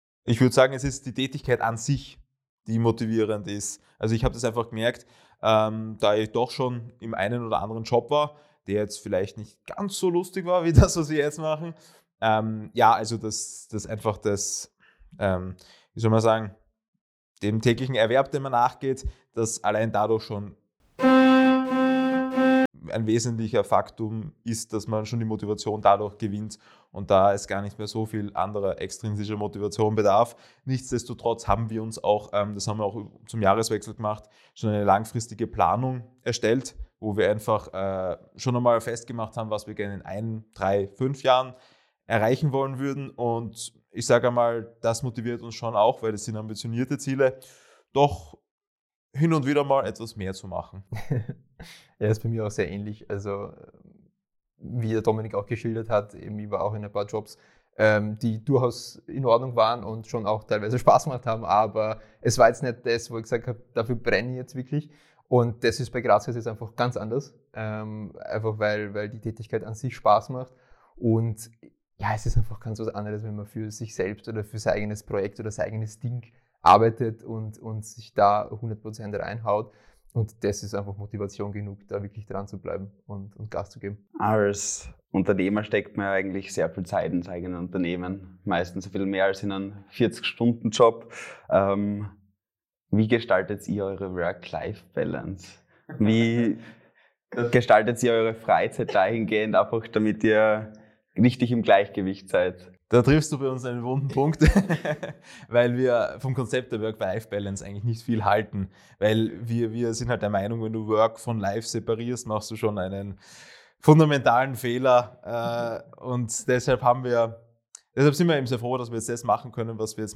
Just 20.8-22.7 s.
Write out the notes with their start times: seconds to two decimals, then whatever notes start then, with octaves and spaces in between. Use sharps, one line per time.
21.01 C4
21.68 C4
22.34 C4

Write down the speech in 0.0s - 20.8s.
Ich würde sagen, es ist die Tätigkeit an sich, die motivierend ist. Also ich habe das einfach gemerkt, ähm, da ich doch schon im einen oder anderen Job war, der jetzt vielleicht nicht ganz so lustig war wie das, was wir jetzt machen, ähm, ja, also das, das einfach das, ähm, wie soll man sagen, dem täglichen Erwerb, den man nachgeht, dass allein dadurch schon